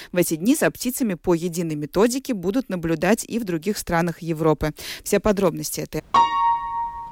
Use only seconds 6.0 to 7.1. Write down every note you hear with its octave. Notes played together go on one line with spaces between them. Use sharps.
A#5 C#6